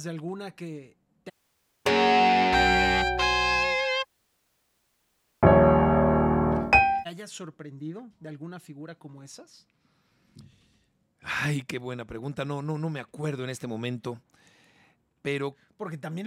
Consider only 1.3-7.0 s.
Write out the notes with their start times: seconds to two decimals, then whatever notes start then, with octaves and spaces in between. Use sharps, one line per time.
1.86 F#2 F#3 A#3 C#4 G#4
2.52 B1 F#5 G5
3.19 C5 G#5
5.43 D#1 A#1 C#5
6.73 G5 D#7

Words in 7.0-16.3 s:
haya sorprendido? ¿De alguna figura como esas? Ay, qué buena pregunta. No, no, no me acuerdo en este momento. Pero Porque también